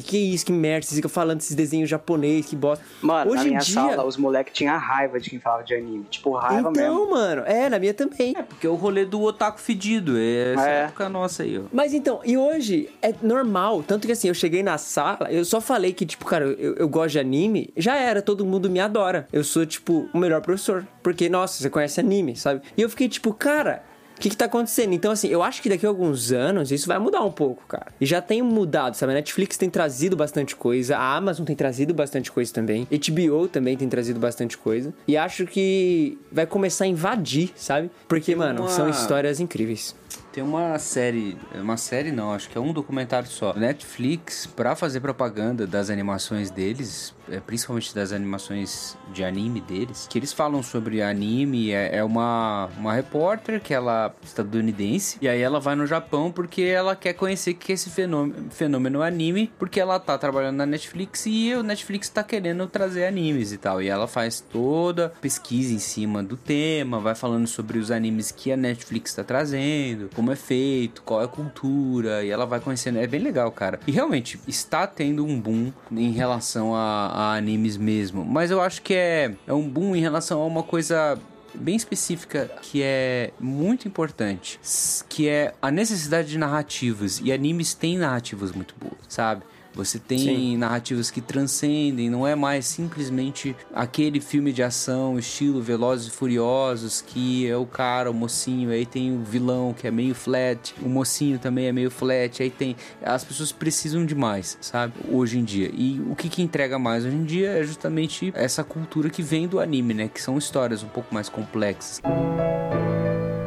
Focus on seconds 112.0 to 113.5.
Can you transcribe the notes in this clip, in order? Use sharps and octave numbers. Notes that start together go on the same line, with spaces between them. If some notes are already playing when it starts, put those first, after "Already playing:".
F#2 C#3 E3 E5 G#5
C#5 E5
A2 E3 D5
D5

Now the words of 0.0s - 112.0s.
que isso, que merda, vocês ficam falando desses desenhos japonês, que bosta. Mano, na Hoje minha em dia. sala, os moleques tinham raiva de quem falava de anime. Tipo, raiva então, mesmo. mano, é, na minha também. É, porque é o rolê do otaku fedido. É essa É. época nossa aí, ó. Mas então, e hoje é normal. Tanto que assim, eu cheguei na sala, eu só falei que, tipo, cara, eu, eu gosto de anime, já era, todo mundo me adora. Eu sou, tipo, o melhor professor. Porque, nossa, você conhece anime, sabe? E eu fiquei, tipo, cara. O que, que tá acontecendo? Então, assim, eu acho que daqui a alguns anos isso vai mudar um pouco, cara. E já tem mudado, sabe? A Netflix tem trazido bastante coisa, a Amazon tem trazido bastante coisa também, HBO também tem trazido bastante coisa. E acho que vai começar a invadir, sabe? Porque, mano, uma- são histórias incríveis. Tem uma série, uma série não, acho que é um documentário só. Netflix, pra fazer propaganda das animações deles, é, principalmente das animações de anime deles, que eles falam sobre anime, é, é uma, uma repórter que ela é estadunidense, e aí ela vai no Japão porque ela quer conhecer que esse fenômeno, fenômeno anime, porque ela tá trabalhando na Netflix e o Netflix tá querendo trazer animes e tal. E ela faz toda pesquisa em cima do tema, vai falando sobre os animes que a Netflix tá trazendo, como é feito, qual é a cultura, e ela vai conhecendo. É bem legal, cara. E realmente está tendo um boom em relação a, a animes mesmo. Mas eu acho que é, é um boom em relação a uma coisa bem específica que é muito importante, que é a necessidade de narrativas. E animes têm narrativas muito boas, sabe? Você tem Sim. narrativas que transcendem, não é mais simplesmente aquele filme de ação, estilo Velozes e Furiosos, que é o cara, o mocinho, aí tem o vilão que é meio flat, o mocinho também é meio flat, aí tem. As pessoas precisam de mais, sabe? Hoje em dia. E o que, que entrega mais hoje em dia é justamente essa cultura que vem do anime, né? Que são histórias um pouco mais complexas,